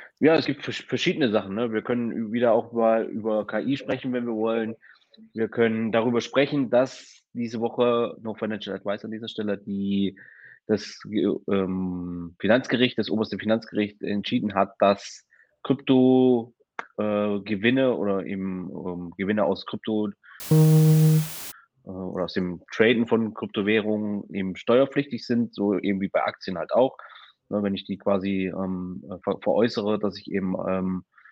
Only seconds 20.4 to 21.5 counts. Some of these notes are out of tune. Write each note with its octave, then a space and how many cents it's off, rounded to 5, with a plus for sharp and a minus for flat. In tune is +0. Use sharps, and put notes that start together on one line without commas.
D#3 +10